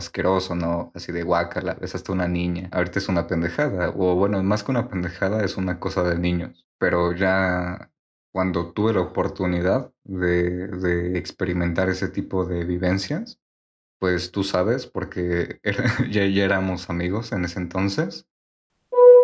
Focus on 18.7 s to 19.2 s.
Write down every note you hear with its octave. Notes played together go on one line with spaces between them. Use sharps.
B4